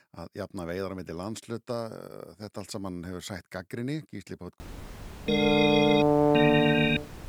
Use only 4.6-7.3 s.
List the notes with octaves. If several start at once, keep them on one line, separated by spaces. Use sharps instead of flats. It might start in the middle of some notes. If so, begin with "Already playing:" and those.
D3 G#3 A#4
D#3 A#3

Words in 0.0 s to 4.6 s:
að jafna veiðar á milli landsluta eh, þetta allt saman hefur sætt gaggrinni Gísli Pátt